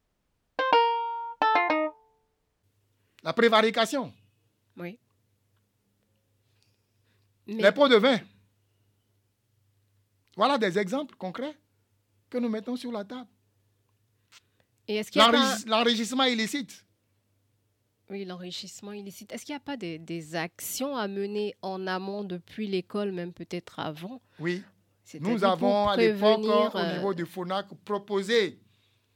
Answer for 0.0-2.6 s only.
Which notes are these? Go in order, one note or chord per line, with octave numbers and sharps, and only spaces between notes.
C5
A#4
A4
F4
D#4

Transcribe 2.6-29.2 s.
La prévarication. Oui. Les pots de vin. Voilà des exemples concrets que nous mettons sur la table. L'enrichissement illicite. Oui, l'enrichissement illicite. Est-ce qu'il n'y a pas des, actions à mener en amont depuis l'école, même peut-être avant? Oui. Nous avons à l'époque, au euh, niveau du FONAC, proposé